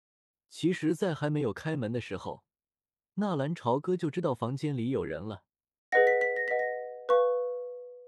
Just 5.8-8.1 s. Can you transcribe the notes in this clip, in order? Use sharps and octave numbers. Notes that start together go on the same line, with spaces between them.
G#4 B4 D#5 F#5 A#6
B6
B6
A#6
B4 D#5 F#5 B6
A#6
B4 F5 C#6